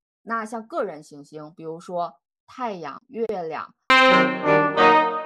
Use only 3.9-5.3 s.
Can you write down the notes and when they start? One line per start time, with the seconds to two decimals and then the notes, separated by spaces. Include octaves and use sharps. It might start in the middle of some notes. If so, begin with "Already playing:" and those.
Already playing: C4
4.10 C3 D#3 F#3
4.43 F#2 D#3 G3 D4
4.77 A#2 F#3 A#3 D#4